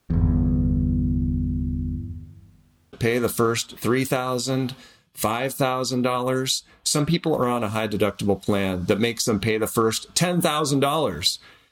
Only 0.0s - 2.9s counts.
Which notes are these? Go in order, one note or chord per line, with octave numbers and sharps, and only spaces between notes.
G1 E2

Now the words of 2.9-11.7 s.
pay the first $3,000, $5,000. Some people are on a high deductible plan that makes them pay the first $10,000.